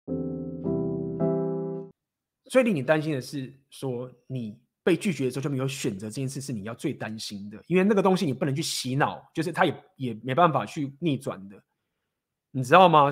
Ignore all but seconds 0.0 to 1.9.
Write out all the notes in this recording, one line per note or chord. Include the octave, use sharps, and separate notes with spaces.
E2 D3 C4 G4
E2 C3 G3 E4
E3 G3 C4 G4 E5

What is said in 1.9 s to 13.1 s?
最令你担心的是，说你被拒绝的时候就没有选择这件事，是你要最担心的，因为那个东西你不能去洗脑，就是他也也没办法去逆转的，你知道吗？